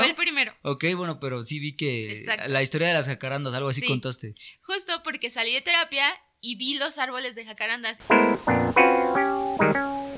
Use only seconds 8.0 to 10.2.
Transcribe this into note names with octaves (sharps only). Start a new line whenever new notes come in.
G#3 A3 B3 E4 A#4 C5
F2 A#2 B3 D4
C4 C#4 F4 F#4 B4
C#4 G4
D#3 G3 G#3 D#4
C#4